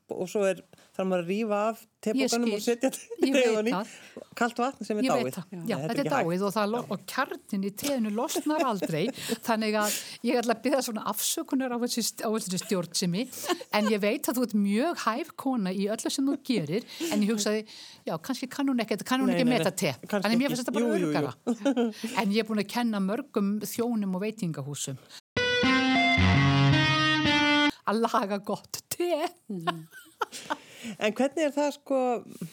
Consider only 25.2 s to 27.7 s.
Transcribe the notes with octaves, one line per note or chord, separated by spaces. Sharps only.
B4
C4
F5
F#2
C#3
D#4
D4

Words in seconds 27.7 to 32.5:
að laga gott te. En hvernig er það sko,